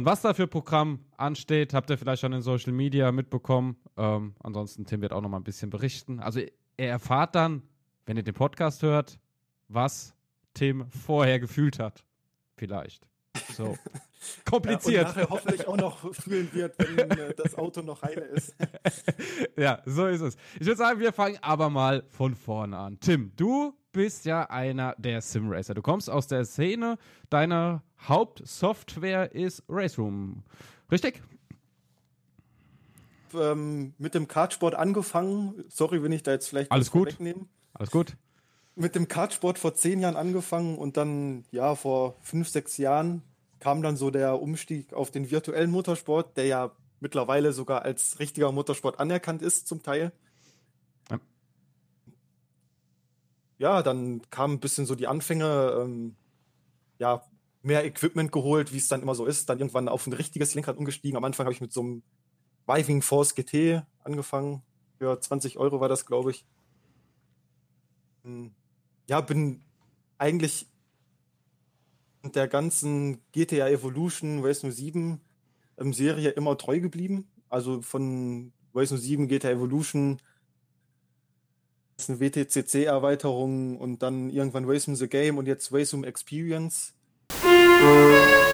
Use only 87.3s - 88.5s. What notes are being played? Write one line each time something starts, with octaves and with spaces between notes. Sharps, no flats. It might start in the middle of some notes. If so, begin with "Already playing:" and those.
F4
D3
C#5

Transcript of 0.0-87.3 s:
Was da für Programm ansteht, habt ihr vielleicht schon in Social Media mitbekommen. Ähm, ansonsten, Tim wird auch noch mal ein bisschen berichten. Also er erfahrt dann, wenn ihr den Podcast hört, was Tim vorher gefühlt hat. Vielleicht. So. Kompliziert. Ja, und nachher hoffentlich auch noch fühlen wird, wenn äh, das Auto noch heile ist. ja, so ist es. Ich würde sagen, wir fangen aber mal von vorne an. Tim, du bist ja einer der Simracer. Du kommst aus der Szene. Deine Hauptsoftware ist Raceroom. Richtig? Ähm, mit dem Kartsport angefangen. Sorry, wenn ich da jetzt vielleicht alles gut. Wegnehmen. Alles gut mit dem Kartsport vor zehn Jahren angefangen und dann, ja, vor fünf, sechs Jahren kam dann so der Umstieg auf den virtuellen Motorsport, der ja mittlerweile sogar als richtiger Motorsport anerkannt ist zum Teil. Ja, ja dann kam ein bisschen so die Anfänge, ähm, ja, mehr Equipment geholt, wie es dann immer so ist, dann irgendwann auf ein richtiges Lenkrad umgestiegen. Am Anfang habe ich mit so einem Viving Force GT angefangen. Für 20 Euro war das, glaube ich. Hm ja, bin eigentlich der ganzen GTA Evolution Race 07 ähm, Serie immer treu geblieben. Also von Race 07 GTA Evolution eine WTCC-Erweiterung und dann irgendwann Race the Game und jetzt Race Experience